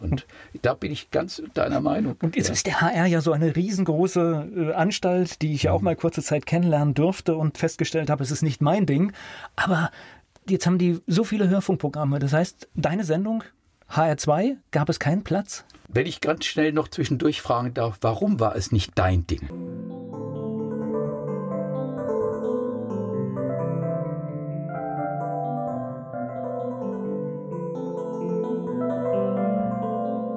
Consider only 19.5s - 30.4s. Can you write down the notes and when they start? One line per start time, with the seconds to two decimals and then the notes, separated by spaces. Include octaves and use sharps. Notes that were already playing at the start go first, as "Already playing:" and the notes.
Already playing: F3 C4 B4 C5
19.67 A2
19.90 C4
20.13 D3 A4 C5
20.35 A3
20.58 D3 A4
20.71 B4
20.81 D3 A4 C5
20.94 B4 D5
21.05 D3 B4 D5
21.28 G3 A4 C5
21.51 D3 C5 E5
21.75 C4
21.97 A2 B4 D5
22.08 A4 C5
22.21 A2 B4
22.33 B4
22.43 B3 A4 C5
22.67 A2
22.90 G3 A4 C5
23.13 C3
23.36 C3 B4 D5
23.49 E5
23.59 E3 B4 D5
23.82 D3 C5 E5
24.05 D3
24.29 D3
24.51 F3
24.69 F5
24.74 D3 E5 G5
24.97 D3 D5 F5
25.20 D3 B4 D5
25.44 B3
25.57 D5
25.67 B2 C5 E5
25.90 B2
26.13 B2 D5 F5
26.29 C5 E5
26.36 B3
26.44 B4 D5
26.59 B3 C5
26.71 B4
26.81 G3 A4
26.93 B4
27.05 D3
27.28 D3
27.51 F3 B4
27.75 C4 A4
27.87 A4
27.97 A3 B4
28.13 A4
28.21 F3
28.29 A4
28.44 B3 B4
28.67 B2 B4
28.81 E5
28.90 B3 B4 D5
29.05 C5 E5
29.13 G3
29.36 A3 D5 F5
29.60 B2
29.71 C5
29.82 A3 B4
30.05 C4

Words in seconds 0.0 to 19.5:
Und da bin ich ganz deiner Meinung. Und jetzt ja. ist der HR ja so eine riesengroße äh, Anstalt, die ich ja auch Mhm. mal kurze Zeit kennenlernen durfte und festgestellt habe, es ist nicht mein Ding. Aber jetzt haben die so viele Hörfunkprogramme. Das heißt, deine Sendung HR2 gab es keinen Platz? Wenn ich ganz schnell noch zwischendurch fragen darf, warum war es nicht dein Ding?